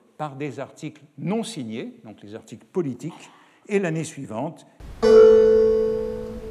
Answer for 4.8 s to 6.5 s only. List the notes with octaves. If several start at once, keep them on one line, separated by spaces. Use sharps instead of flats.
A3 B4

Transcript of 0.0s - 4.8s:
par des articles non signés, donc les articles politiques, et l'année suivante,